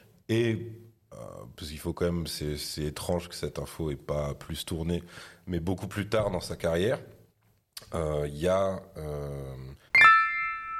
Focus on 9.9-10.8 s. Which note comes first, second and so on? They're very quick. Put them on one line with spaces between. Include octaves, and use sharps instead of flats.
C7 D7 A6 E6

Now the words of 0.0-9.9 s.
Et euh, parce qu'il faut quand même, c'est c'est étrange que cette info ait pas plus tourné, mais beaucoup plus tard dans sa carrière, euh, il y a euh,